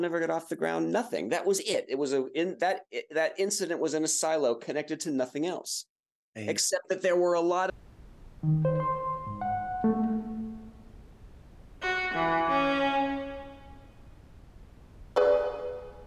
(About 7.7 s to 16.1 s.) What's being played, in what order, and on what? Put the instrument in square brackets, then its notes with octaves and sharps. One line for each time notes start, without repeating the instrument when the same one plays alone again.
[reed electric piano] D#3
C5
C6
G#2
F#5
A3
[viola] F#4
E3
C#4
[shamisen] G#4 B4 D5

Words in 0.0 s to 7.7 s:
never got off the ground. Nothing. That was it. It was a in that that incident was in a silo connected to nothing else, except that there were a lot